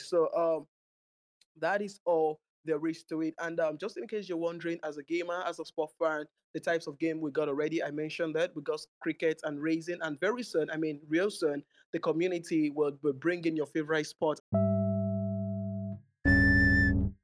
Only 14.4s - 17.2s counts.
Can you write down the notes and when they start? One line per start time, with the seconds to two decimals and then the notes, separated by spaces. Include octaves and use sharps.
14.52 G#2 G3 E5
16.25 D1 G2 C#4 A6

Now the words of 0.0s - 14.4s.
So um that is all there is to it. And um, just in case you're wondering, as a gamer, as a sport fan, the types of game we got already, I mentioned that we got cricket and racing, and very soon, I mean, real soon, the community will be bringing your favorite sport.